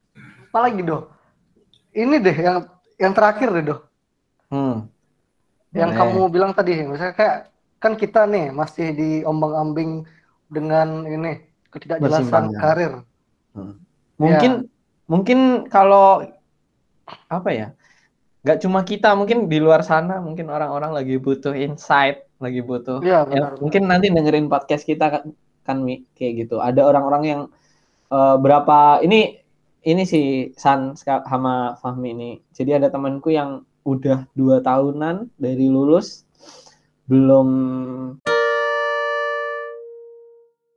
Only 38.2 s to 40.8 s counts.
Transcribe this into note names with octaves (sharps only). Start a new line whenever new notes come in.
A#4 D5